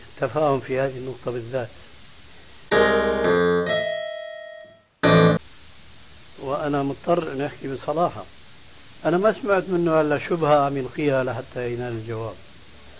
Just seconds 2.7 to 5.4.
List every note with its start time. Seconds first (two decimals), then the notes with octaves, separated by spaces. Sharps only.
2.72 C2 G#3 A#4 A#5
3.24 F2
3.67 D#5 E5
5.04 A1 F2 D4 D#5 D#6